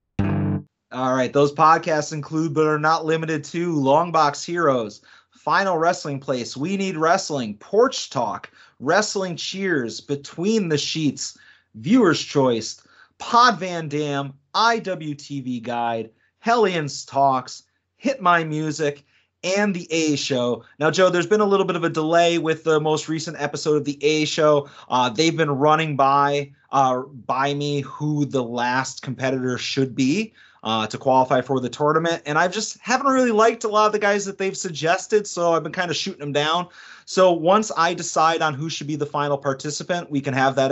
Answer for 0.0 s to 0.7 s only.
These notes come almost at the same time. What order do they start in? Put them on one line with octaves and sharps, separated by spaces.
G2 E3 D3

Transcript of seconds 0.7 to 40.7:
All right, those podcasts include, but are not limited to, Long Box Heroes, Final Wrestling Place, We Need Wrestling, Porch Talk, Wrestling Cheers, Between the Sheets, Viewer's Choice, Pod Van Dam, IWTV Guide, Hellions Talks, Hit My Music, and the A Show. Now, Joe, there's been a little bit of a delay with the most recent episode of the A Show. Uh, they've been running by uh, by me who the last competitor should be uh, to qualify for the tournament. And I've just haven't really liked a lot of the guys that they've suggested, so I've been kind of shooting them down. So once I decide on who should be the final participant, we can have that